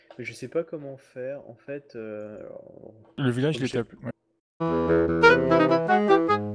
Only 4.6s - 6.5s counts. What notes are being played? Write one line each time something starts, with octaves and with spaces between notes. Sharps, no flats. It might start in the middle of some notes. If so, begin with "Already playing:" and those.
Already playing: E3
E2
E2
E2
A#4
C3 B4
E3 E4
D#4
E3 E4
G#3 F#4
E3 G4
G#2 G#4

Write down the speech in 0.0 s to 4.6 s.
mais je sais pas comment faire. En fait, euh, alors- Le village, il était... ouais.